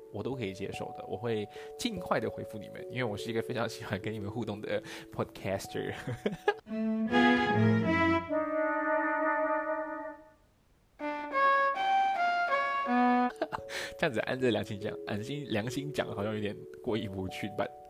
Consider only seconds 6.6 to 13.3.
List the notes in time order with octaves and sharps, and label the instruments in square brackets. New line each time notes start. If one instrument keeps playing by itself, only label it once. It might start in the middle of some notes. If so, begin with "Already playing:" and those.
[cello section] A3
B3 F4 G#4
A2 F3 A#4
F#2 E4
[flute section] D4 D#4 D#5
[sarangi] D4
C#5
G5
F5
C#5
B3